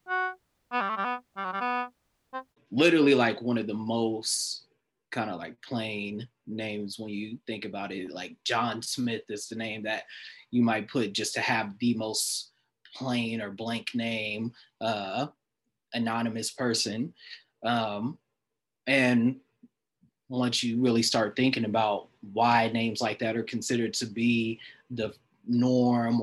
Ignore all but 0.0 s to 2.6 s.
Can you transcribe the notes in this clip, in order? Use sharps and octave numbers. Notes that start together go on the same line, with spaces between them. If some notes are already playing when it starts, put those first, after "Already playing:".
F#4
B3
G3
A3
G3
B3
G3
F#3
G3
B3
C4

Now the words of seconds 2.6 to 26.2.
literally like one of the most kind of like plain names when you think about it. Like John Smith is the name that you might put just to have the most plain or blank name, uh, anonymous person. Um, and once you really start thinking about why names like that are considered to be the norm